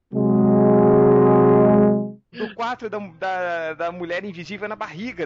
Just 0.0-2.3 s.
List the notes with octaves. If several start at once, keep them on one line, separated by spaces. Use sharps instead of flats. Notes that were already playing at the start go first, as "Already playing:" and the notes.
C3 F#3 G#3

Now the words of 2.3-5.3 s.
do 4 da, da, da mulher invisível na barriga